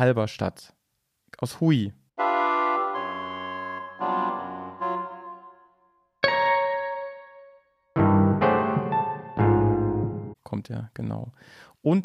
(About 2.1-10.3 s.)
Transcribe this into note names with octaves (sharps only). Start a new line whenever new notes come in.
D4 F4 G4 B4 E5 F5
F#2 C#5 C6
C3 F#3 G3 B3 D4 F4
F#2
F#3 F4
C#5 A#5
G2 D#3 E3
A3 G4 G#4 C5 C#5 F#5
A5
A1 G#2 F4